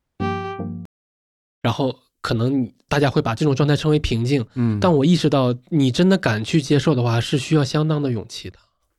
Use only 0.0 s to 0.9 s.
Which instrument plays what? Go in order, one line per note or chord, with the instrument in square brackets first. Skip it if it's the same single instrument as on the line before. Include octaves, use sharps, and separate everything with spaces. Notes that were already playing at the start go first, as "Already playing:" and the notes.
[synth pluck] G2 F3 A#3 [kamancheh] G4
[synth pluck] G2 F3 A#3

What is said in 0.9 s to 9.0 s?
然后。可能大家会把这种状态称为平静，嗯，但我意识到，你真的敢去接受的话，是需要相当的勇气的。